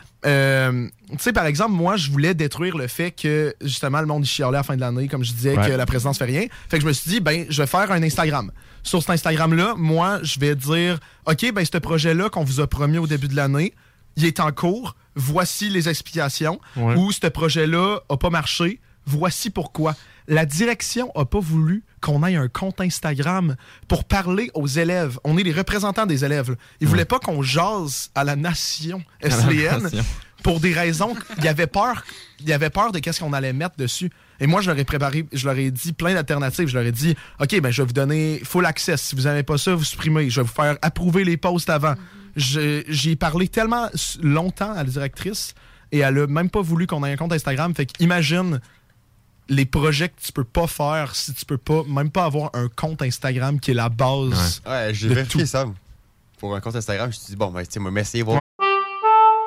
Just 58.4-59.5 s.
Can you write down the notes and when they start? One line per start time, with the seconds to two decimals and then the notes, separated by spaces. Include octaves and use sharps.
58.61 G4
59.04 A4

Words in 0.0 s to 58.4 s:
Euh, tu sais, par exemple, moi, je voulais détruire le fait que, justement, le monde chialait à la fin de l'année, comme je disais, Ouais. que la présidence fait rien. Fait que je me suis dit, ben, je vais faire un Instagram. Sur cet Instagram-là, moi, je vais dire, OK, ben, ce projet-là qu'on vous a promis au début de l'année, il est en cours. Voici les explications. Ouais. Ou ce projet-là a pas marché. Voici pourquoi. La direction a pas voulu qu'on ait un compte Instagram pour parler aux élèves. On est les représentants des élèves. là. Ils voulaient pas qu'on jase à la nation SLN nation. Pour des raisons. Il y avait peur. Il y avait peur de qu'est-ce qu'on allait mettre dessus. Et moi, je leur ai préparé, je leur ai dit plein d'alternatives. Je leur ai dit, OK, ben, je vais vous donner full access. Si vous n'avez pas ça, vous supprimez. Je vais vous faire approuver les posts avant. Je- J'y ai parlé tellement longtemps à la directrice et elle a même pas voulu qu'on ait un compte Instagram. Fait qu'imagine les projets que tu peux pas faire si tu peux pas, même pas avoir un compte Instagram qui est la base. Ouais, j'ai vérifié tout. Sam. Pour un compte Instagram, je me suis dit, bon, ben, tu sais, moi, m'essayer, voir,